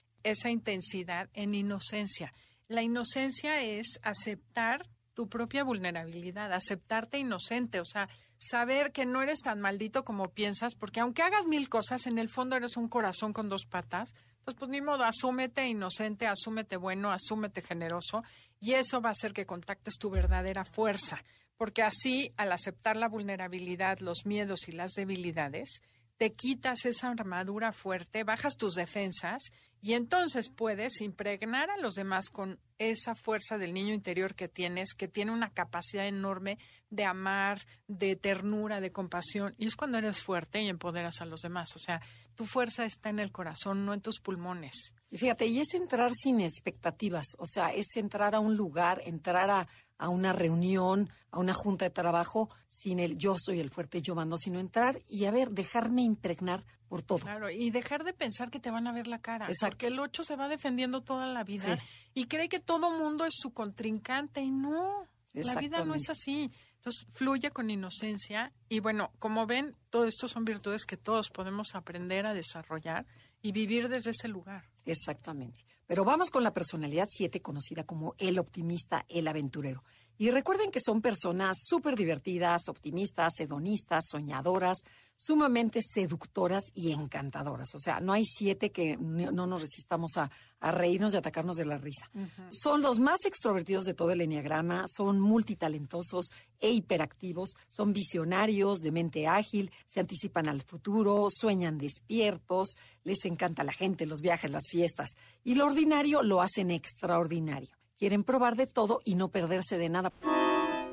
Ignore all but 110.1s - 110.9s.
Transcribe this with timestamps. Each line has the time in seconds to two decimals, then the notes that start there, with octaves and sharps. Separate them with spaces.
110.24 C4 D#4 E4 F#4 D#5 A5 C#6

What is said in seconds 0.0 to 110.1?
esa intensidad en inocencia. La inocencia es aceptar tu propia vulnerabilidad, aceptarte inocente, o sea, saber que no eres tan maldito como piensas, porque aunque hagas mil cosas, en el fondo eres un corazón con dos patas. Entonces, pues ni modo, asúmete inocente, asúmete bueno, asúmete generoso, y eso va a hacer que contactes tu verdadera fuerza, porque así, al aceptar la vulnerabilidad, los miedos y las debilidades, te quitas esa armadura fuerte, bajas tus defensas y entonces puedes impregnar a los demás con esa fuerza del niño interior que tienes, que tiene una capacidad enorme de amar, de ternura, de compasión. Y es cuando eres fuerte y empoderas a los demás. O sea, tu fuerza está en el corazón, no en tus pulmones. Y fíjate, y es entrar sin expectativas. O sea, es entrar a un lugar, entrar a, a una reunión, a una junta de trabajo, sin el yo soy el fuerte, yo mando, sino entrar y a ver, dejarme impregnar por todo. Claro, y dejar de pensar que te van a ver la cara. Exacto. Porque el 8 se va defendiendo toda la vida y cree que todo mundo es su contrincante y no, la vida no es así. Entonces, fluye con inocencia y bueno, como ven, todo esto son virtudes que todos podemos aprender a desarrollar y vivir desde ese lugar. Exactamente. Pero vamos con la personalidad 7, conocida como el optimista, el aventurero. Y recuerden que son personas súper divertidas, optimistas, hedonistas, soñadoras, sumamente seductoras y encantadoras. O sea, no hay siete que no nos resistamos a, reírnos y atacarnos de la risa. Son los más extrovertidos de todo el enneagrama, son multitalentosos e hiperactivos, son visionarios, de mente ágil, se anticipan al futuro, sueñan despiertos, les encanta la gente, los viajes, las fiestas. Y lo ordinario lo hacen extraordinario quieren probar de todo y no perderse de nada